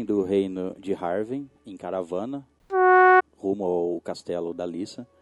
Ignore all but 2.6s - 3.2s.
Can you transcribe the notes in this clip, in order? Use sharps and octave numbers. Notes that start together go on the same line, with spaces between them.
F#4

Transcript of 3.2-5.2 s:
rumo ao castelo da Lissa.